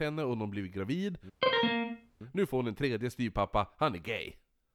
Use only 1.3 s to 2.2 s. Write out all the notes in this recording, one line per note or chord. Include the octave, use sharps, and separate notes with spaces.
C5
A#4
A#3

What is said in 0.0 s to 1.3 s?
henne och hon har blivit gravid.